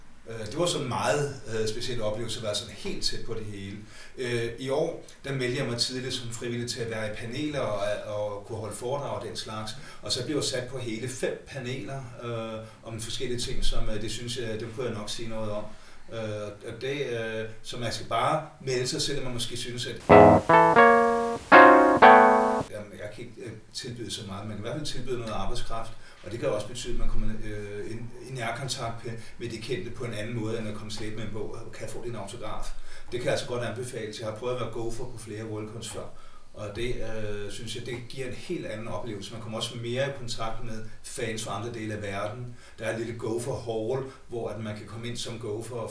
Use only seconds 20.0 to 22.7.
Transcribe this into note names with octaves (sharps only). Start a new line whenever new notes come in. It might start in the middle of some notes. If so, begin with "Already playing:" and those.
E2 G#2 E5
E3 A4
A#3 C#5
C#4 D#4 F4 F#4 C5 C#5
A3 B3 C#5 F#5 G5